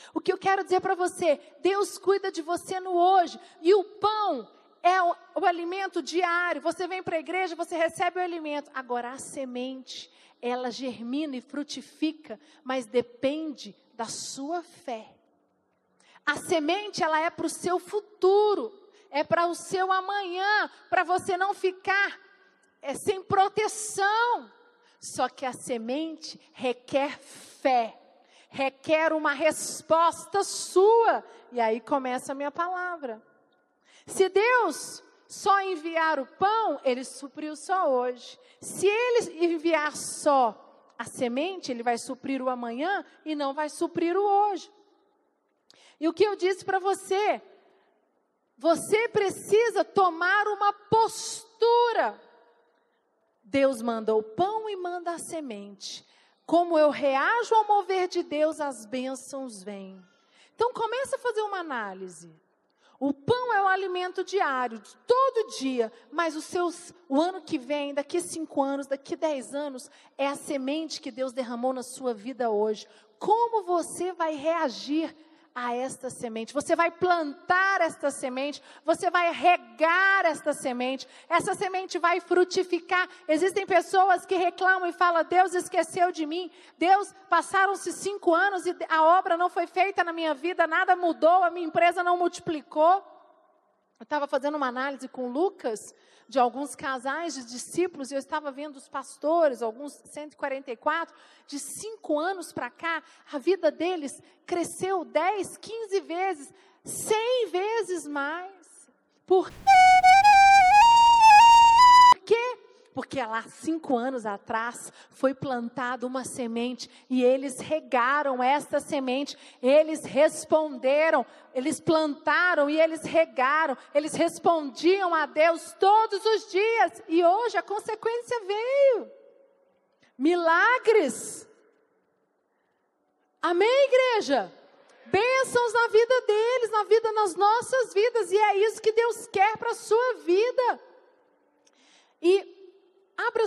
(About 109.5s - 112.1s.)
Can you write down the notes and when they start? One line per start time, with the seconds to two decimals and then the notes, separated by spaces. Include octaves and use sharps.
109.67 G5
109.74 F#5
110.03 F#5
110.13 G5
110.23 G#5
110.33 G5
110.61 F#5
110.71 G#5
110.82 A#5
111.20 A5
111.30 G#5
111.40 A#5
111.79 B5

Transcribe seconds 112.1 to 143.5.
quê? Porque lá cinco anos atrás foi plantada uma semente e eles regaram esta semente, eles responderam, eles plantaram e eles regaram, eles respondiam a Deus todos os dias e hoje a consequência veio. Milagres. Amém, igreja? Bênçãos na vida deles, na vida, nas nossas vidas, e é isso que Deus quer para a sua vida. E Abra